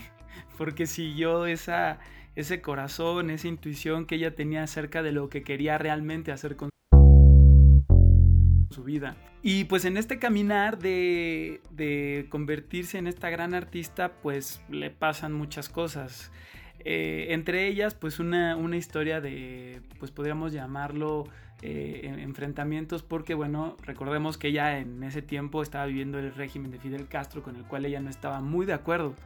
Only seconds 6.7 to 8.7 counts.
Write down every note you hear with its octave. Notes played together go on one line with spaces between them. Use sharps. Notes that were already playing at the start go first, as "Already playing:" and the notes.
C#2
F1